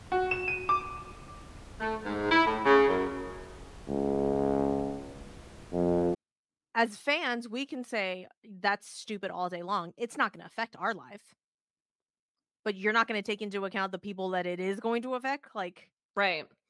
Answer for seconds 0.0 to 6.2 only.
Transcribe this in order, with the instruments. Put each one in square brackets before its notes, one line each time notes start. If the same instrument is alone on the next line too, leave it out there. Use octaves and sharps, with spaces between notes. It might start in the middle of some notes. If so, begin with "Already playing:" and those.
[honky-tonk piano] F#4
E7
D#7
D6
[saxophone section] A3
G#2
E4
A2
C#3
F#2
[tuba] C#2
F2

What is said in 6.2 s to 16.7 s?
as fans, we can say that's stupid all day long. It's not going to affect our life. But you're not going to take into account the people that it is going to affect. Like, Right.